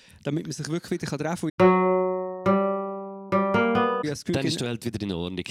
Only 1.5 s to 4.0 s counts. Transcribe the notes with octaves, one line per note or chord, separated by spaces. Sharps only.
F#3
G3
G3
A#3
B3